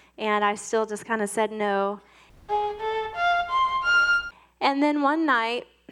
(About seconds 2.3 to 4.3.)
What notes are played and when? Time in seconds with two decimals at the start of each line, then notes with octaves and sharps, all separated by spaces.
2.50 G#4
2.81 A4
3.16 F5
3.50 C6
3.83 F6